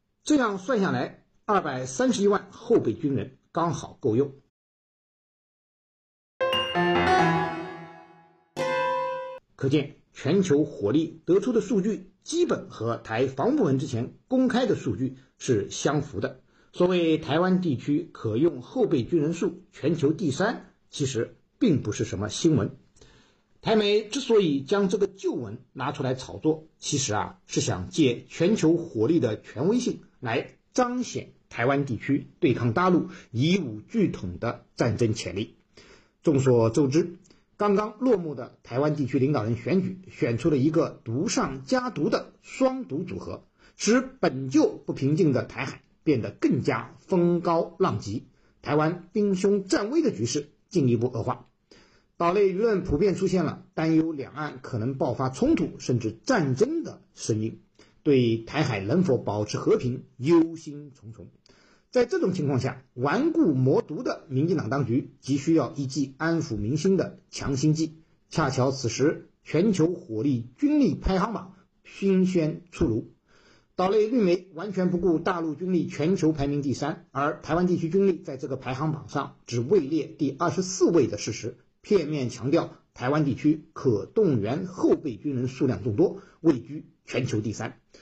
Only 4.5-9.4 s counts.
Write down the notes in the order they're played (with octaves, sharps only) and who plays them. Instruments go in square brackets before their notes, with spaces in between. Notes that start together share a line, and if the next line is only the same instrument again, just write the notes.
[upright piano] C5
F7
F3
F2
F#4
E3
[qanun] B4 C5 A5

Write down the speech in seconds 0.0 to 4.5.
这样算下来，二百三十一万后备军人刚好够用，